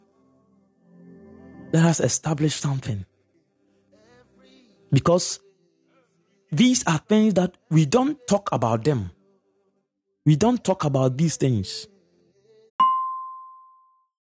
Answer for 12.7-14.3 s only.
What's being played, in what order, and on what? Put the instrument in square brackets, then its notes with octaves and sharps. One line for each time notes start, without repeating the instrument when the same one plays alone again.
[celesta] C6